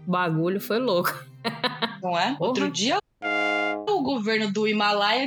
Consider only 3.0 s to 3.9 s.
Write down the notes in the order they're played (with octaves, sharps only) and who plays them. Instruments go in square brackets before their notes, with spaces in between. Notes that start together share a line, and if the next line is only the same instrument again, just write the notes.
[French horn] G#2 [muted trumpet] F5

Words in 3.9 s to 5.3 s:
o governo do Himalaia